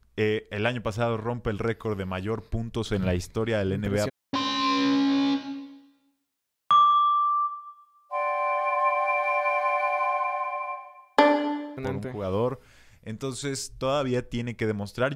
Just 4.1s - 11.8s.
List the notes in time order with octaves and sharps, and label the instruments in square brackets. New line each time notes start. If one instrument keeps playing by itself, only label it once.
[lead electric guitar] C#4 C6
[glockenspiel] D6
[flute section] D5 F#5 G5 C6
[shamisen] D4